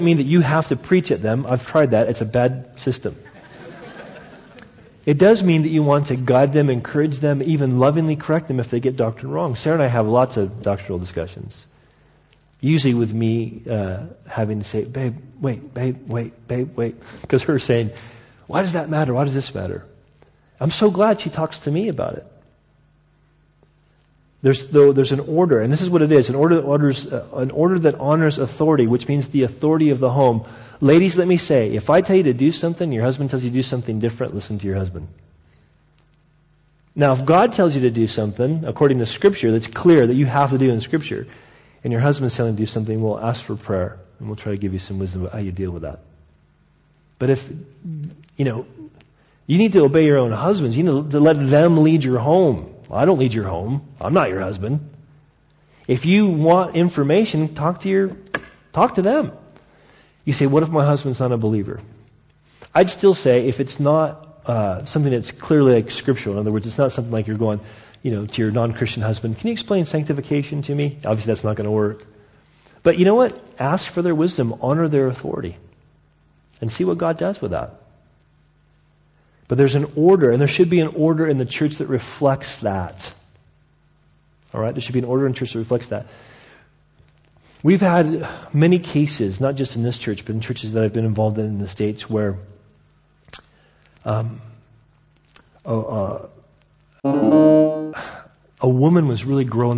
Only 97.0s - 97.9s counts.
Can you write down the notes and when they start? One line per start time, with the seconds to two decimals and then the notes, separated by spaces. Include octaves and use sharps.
97.04 C#3
97.13 D3
97.22 A2
97.30 D#3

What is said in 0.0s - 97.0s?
mean that you have to preach at them. I've tried that. It's a bad system. It does mean that you want to guide them, encourage them, even lovingly correct them if they get doctrine wrong. Sarah and I have lots of doctrinal discussions. Usually with me uh, having to say, babe, wait, babe, wait, babe, wait. Because her saying, why does that matter? Why does this matter? I'm so glad she talks to me about it. There's, though, there's an order, and this is what it is, an order that orders, uh, an order that honors authority, which means the authority of the home. Ladies, let me say, if I tell you to do something, your husband tells you to do something different, listen to your husband. Now, if God tells you to do something, according to Scripture, that's clear that you have to do in Scripture, and your husband's telling you to do something, we'll ask for prayer and we'll try to give you some wisdom about how you deal with that. But if, you know, you need to obey your own husbands. You need to let them lead your home. I don't lead your home. I'm not your husband. If you want information, talk to your, talk to them. You say, what if my husband's not a believer? I'd still say if it's not uh, something that's clearly like scriptural, in other words, it's not something like you're going, you know, to your non-Christian husband, can you explain sanctification to me? Obviously that's not going to work. But you know what? Ask for their wisdom, honor their authority, and see what God does with that. But there's an order, and there should be an order in the church that reflects that. Alright? There should be an order in church that reflects that. We've had many cases, not just in this church, but in churches that I've been involved in in the States, where Um, a,